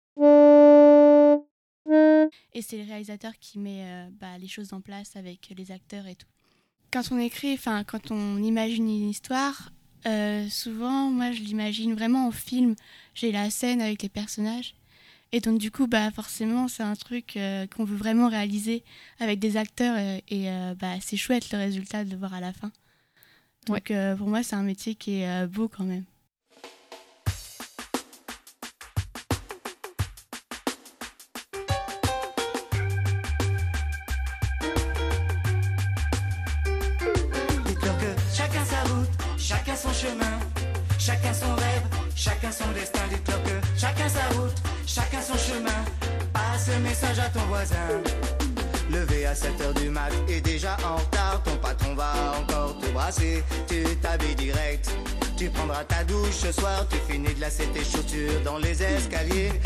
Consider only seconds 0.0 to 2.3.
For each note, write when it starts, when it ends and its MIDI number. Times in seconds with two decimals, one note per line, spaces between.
0.19 1.33 62
1.88 2.23 63